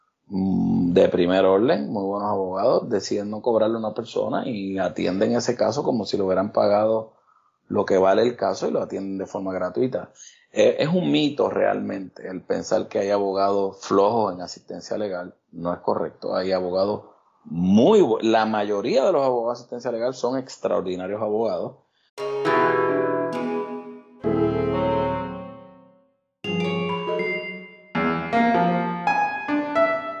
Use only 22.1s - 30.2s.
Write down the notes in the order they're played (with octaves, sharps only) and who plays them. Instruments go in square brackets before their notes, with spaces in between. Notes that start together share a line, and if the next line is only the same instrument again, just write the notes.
[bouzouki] C#3 D#4
[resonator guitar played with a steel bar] B2 E3 [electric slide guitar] G4
[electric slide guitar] D4 E5
[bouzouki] E3 G#3 [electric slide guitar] B3
[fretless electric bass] D#1 [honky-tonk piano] A3 E4 G#4 [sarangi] C4
[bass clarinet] F#3
[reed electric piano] G2 F3 [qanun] G#4 [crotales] F7
[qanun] C#5 D6
[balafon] B5
F4 A4 D#5
[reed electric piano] F#3 [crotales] C7
[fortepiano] E2
A#3
F3
G#5
D4
E5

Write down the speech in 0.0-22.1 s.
mm, de primer orden, muy buenos abogados, deciden no cobrarle a una persona y atienden ese caso como si lo hubieran pagado lo que vale el caso y lo atienden de forma gratuita. Eh, es un mito realmente el pensar que hay abogados flojos en asistencia legal. No es correcto. Hay abogados muy La mayoría de los abogados de asistencia legal son extraordinarios abogados.